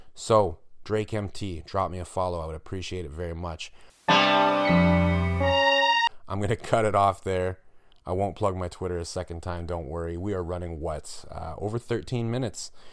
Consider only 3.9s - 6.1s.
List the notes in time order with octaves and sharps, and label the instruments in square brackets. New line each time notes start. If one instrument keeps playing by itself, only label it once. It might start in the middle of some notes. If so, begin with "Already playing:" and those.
[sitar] C3 G3 B3 [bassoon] D4 [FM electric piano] A5
[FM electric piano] F2 B6 C#7
[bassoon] C#4 [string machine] A#5